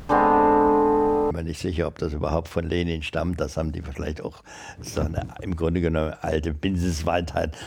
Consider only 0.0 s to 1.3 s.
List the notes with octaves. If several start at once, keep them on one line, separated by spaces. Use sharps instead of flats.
D3 G#3 B3 C4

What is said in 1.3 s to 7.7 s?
mir nicht sicher, ob das überhaupt von Lenin stammt. Das haben die vielleicht auch, das ist eine, im Grunde genommen alte Binsesweitheit.